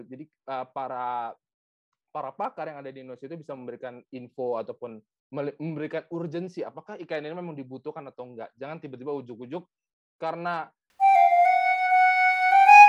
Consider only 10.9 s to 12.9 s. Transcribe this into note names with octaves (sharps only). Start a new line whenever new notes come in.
G5
F5
F5
F#5
F#5
G5
G#5